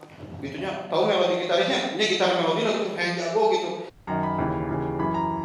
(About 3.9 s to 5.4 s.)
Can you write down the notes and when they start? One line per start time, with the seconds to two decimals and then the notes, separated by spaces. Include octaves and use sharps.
4.07 F#2 D#3 A#5
4.23 B5
4.38 D#2 C#3 E3
4.69 D#2 C#3 E3
4.99 F#2 E3 B5
5.14 A#5